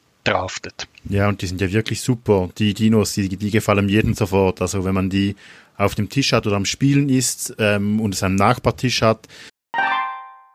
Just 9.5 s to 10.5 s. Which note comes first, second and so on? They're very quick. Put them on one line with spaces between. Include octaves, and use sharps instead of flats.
A#5 G5 A5 D6 C6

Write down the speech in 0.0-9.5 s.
draftet. Ja, und die sind ja wirklich super. Die Dinos, die, die gefallen jedem sofort. Also wenn man die auf dem Tisch hat oder am Spielen ist ähm, und es einen Nachbartisch hat,